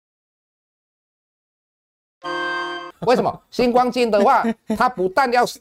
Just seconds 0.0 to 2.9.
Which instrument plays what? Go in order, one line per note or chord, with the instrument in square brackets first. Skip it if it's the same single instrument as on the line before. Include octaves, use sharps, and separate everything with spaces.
[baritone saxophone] D#3 [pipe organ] F4 G6 [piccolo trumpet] C5